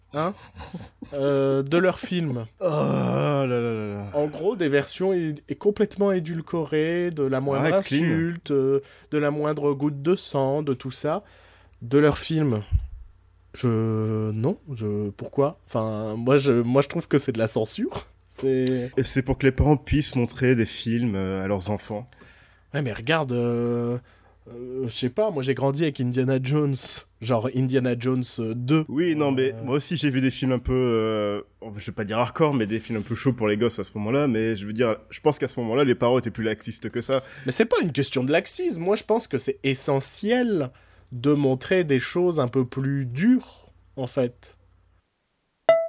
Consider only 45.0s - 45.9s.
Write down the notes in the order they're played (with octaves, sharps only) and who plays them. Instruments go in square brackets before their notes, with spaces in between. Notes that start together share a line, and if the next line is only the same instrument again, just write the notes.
[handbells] E5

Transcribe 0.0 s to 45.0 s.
hein, euh, de leurs films. Oh là là là là. En gros, des versions é- complètement édulcorées, de la moindre clean. insulte, euh, de la moindre goutte de sang, de tout ça, de leurs films. Je non, je pourquoi? Enfin, moi je moi je trouve que c'est de la censure. C'est Et c'est pour que les parents puissent montrer des films euh, à leurs enfants. Ouais, mais regarde, euh, euh, je sais pas, moi j'ai grandi avec Indiana Jones, genre Indiana Jones euh, 2. Oui, non, mais Euh, moi aussi j'ai vu des films un peu, euh, je vais pas dire hardcore, mais des films un peu chauds pour les gosses à ce moment-là. Mais je veux dire, je pense qu'à ce moment-là, les parents étaient plus laxistes que ça. Mais c'est pas une question de laxisme, moi je pense que c'est essentiel de montrer des choses un peu plus dures, en fait.